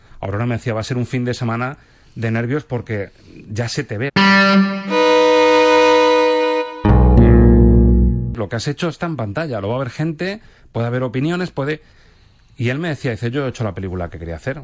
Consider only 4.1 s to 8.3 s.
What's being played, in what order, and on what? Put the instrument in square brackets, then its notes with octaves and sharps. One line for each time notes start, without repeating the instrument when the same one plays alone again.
[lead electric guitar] G3
[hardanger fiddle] D#4 B4
[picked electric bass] B1 G#2
[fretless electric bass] A#2